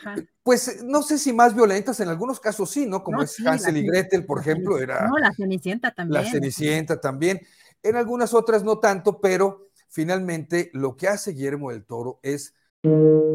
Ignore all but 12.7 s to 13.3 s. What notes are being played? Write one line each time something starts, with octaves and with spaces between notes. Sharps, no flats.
D#3